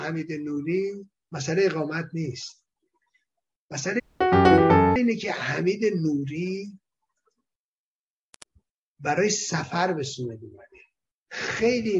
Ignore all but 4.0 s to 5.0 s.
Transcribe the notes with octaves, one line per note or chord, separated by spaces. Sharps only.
F#4
F#2 G4
F#4
E3
G4
F#2 A4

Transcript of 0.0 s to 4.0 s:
حمید نوری مسئله اقامت نیست. مسئله